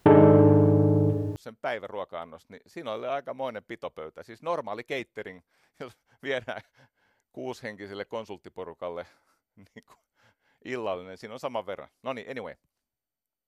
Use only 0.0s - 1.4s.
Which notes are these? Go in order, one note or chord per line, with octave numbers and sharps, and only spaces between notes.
G#2 D#3 D4 D#4 G#4 A4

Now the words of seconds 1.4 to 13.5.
sen päivän ruoka niin siinä oli aika monen pitopöytä. Siis normaali catering, jos viedään kuushenkiselle konsulttiporukalle niin kuin illallinen. Siinä on saman verran. No niin, anyway.